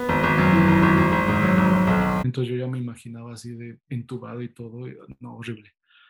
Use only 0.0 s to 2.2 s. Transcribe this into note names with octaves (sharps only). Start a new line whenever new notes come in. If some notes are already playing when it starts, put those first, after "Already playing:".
Already playing: B3
G#1
G#1
F#2
E3
G#1
G#1
G#1
G#1
G#2
F#3
G#1
G#1
B1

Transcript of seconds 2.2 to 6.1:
Entonces yo ya me imaginaba así de entubado y todo, no, horrible.